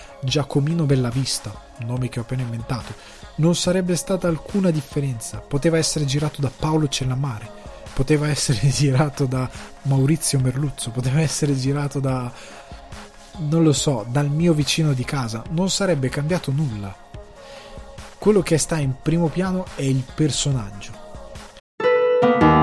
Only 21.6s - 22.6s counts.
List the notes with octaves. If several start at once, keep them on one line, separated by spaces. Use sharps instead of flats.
A4 B4
A#3 B3
D#2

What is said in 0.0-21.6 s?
Giacomino Bellavista, nome che ho appena inventato. Non sarebbe stata alcuna differenza. Poteva essere girato da Paolo Cellamare, poteva essere girato da Maurizio Merluzzo, poteva essere girato da non lo so, dal mio vicino di casa. Non sarebbe cambiato nulla. Quello che sta in primo piano è il personaggio